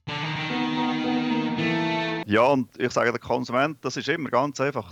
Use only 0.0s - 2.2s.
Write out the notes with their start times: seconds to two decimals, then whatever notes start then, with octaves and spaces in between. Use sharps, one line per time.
0.09 D3
0.23 D#3
0.36 D#3
0.50 B3
0.77 B3
1.04 B3
1.30 A#3
1.58 E3 A3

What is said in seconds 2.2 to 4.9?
Ja, und ich sage, der Konsument, das ist immer ganz einfach.